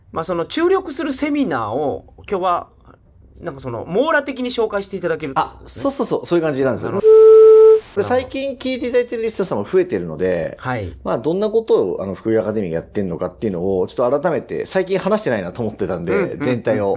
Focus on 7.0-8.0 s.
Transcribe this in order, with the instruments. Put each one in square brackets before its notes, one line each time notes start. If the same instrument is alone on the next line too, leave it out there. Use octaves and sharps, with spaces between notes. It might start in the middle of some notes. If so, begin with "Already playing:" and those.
[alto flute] A4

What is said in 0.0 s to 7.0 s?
まあ、その注力するセミナーを今日は、なんかその、網羅的に紹介していただけるってことあ。そうそうそう、そういう感じなんですよ。